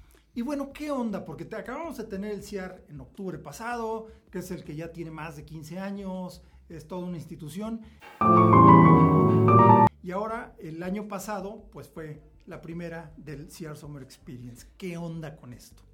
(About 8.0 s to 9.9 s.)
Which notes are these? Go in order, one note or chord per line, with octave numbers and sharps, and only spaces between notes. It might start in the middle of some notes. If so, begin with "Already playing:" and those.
A2 F3 D6
C#6
E2 C#3 E3 G3 C6
B5
F#2 D#3 F#3 C#6
A2 F#3
A#2 G3 D6
A#5
A5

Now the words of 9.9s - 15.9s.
Y ahora, el año pasado, pues fue la primera del CR Summer Experience. ¿Qué onda con esto?